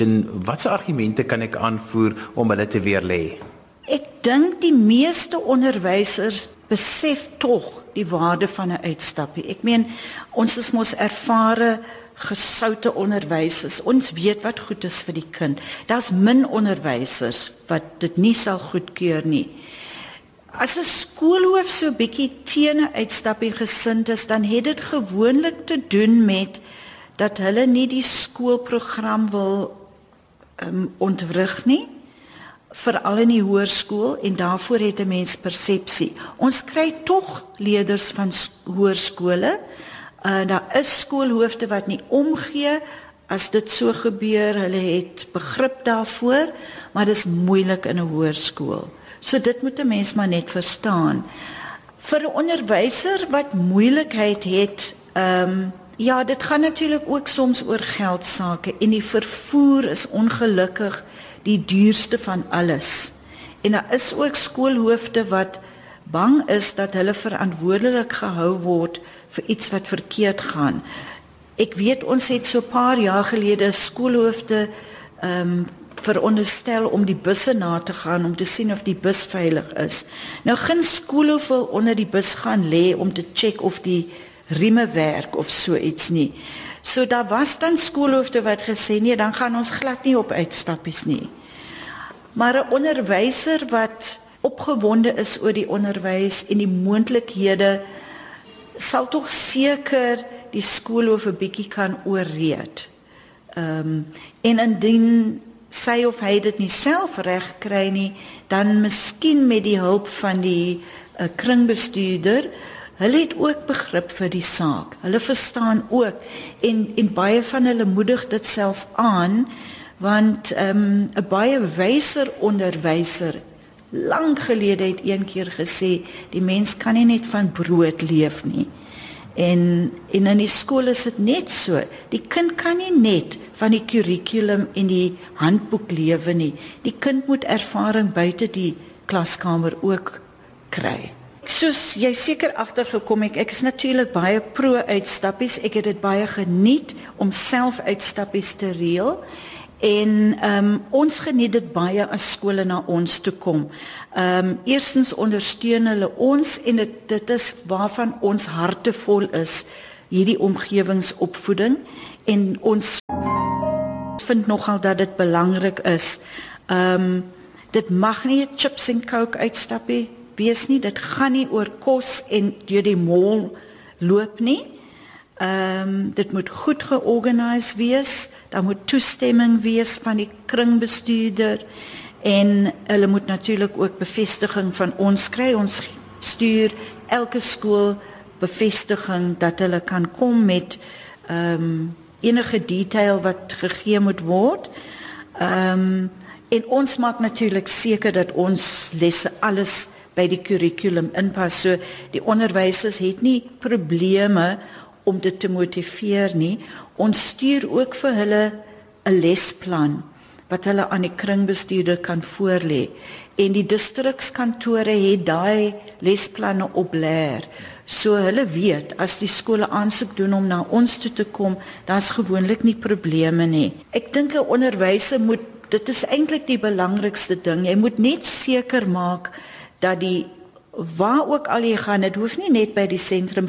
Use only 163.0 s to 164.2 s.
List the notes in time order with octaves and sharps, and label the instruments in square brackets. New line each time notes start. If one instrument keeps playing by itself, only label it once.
[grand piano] F2 C3 G3 G#5
C6
A#5
D#5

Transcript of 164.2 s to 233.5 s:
vind nogal dat dit belangrik is. Ehm um, dit mag nie 'n chips en coke uitstappie wees nie. Dit gaan nie oor kos en deur die mall loop nie. Ehm um, dit moet goed georganiseer wees. Daar moet toestemming wees van die kringbestuurder en hulle moet natuurlik ook bevestiging van ons kry. Ons stuur elke skool bevestiging dat hulle kan kom met ehm um, enige detail wat gegee moet word. Ehm um, en ons maak natuurlik seker dat ons lesse alles by die kurrikulum inpas. So die onderwysers het nie probleme om dit te motiveer nie. Ons stuur ook vir hulle 'n lesplan wat hulle aan die kringbestuurder kan voorlê. En die distrikskantore het daai lesplanne op leer. So hulle weet as die skole aansoek doen om na ons toe te kom, daar's gewoonlik nie probleme nie. Ek dink 'n onderwyser moet dit is eintlik die belangrikste ding. Jy moet net seker maak dat die waar ook al jy gaan, dit hoef nie net by die sentrum